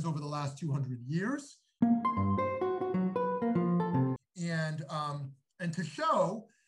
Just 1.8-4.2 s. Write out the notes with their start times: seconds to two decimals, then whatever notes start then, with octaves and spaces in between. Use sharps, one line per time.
1.82 A#3
2.05 C6
2.17 G2
2.38 C5
2.61 F#4
2.81 F#4
2.94 F#3
3.16 B4
3.42 A#3
3.55 F3
3.80 A4
3.94 C3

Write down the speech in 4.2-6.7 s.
and, um, and to show